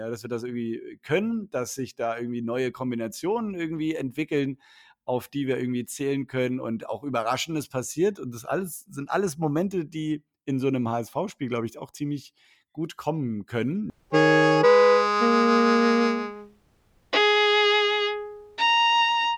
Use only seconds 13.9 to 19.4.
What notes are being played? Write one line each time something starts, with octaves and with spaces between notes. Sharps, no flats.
D#3 G#4 C#5
G#3 B4
A#3
G#4
A#5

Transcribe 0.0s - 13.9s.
Ja, dass wir das irgendwie können, dass sich da irgendwie neue Kombinationen irgendwie entwickeln, auf die wir irgendwie zählen können und auch Überraschendes passiert. Und das alles sind alles Momente, die in so einem HSV-Spiel, glaube ich, auch ziemlich gut kommen können.